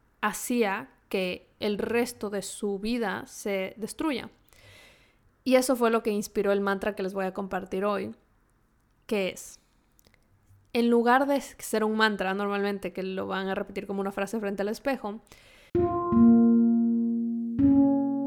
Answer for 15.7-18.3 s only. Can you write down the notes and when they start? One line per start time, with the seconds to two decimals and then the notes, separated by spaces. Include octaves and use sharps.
15.75 F4
16.12 A#3
17.59 C#4